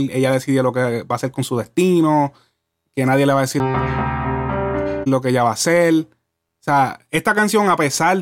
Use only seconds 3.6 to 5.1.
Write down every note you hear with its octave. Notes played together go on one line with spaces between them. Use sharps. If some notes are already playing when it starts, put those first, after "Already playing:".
Already playing: C3
D2
D2
C3
G3
D4